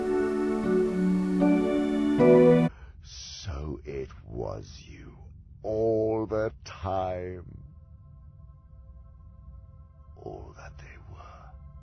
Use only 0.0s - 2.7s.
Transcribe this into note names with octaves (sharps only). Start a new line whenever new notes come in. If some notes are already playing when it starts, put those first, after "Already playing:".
Already playing: A3 D4 F#4 A4
F#3 D4 F#4
A3 D4 F#4 D5
E3 B3 F#4 B4 D5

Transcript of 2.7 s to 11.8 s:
So it was you all the time. All that they